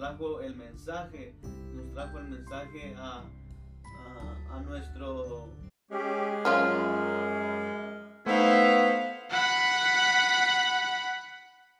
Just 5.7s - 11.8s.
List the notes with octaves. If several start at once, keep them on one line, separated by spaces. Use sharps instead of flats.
G#3 C#4 G4
F#2 F3 C#4 F4 F6
A3 B3 D#4 E4 C5 F5
F#5 B5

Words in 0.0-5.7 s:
trajo el mensaje, nos trajo el mensaje a, a nuestro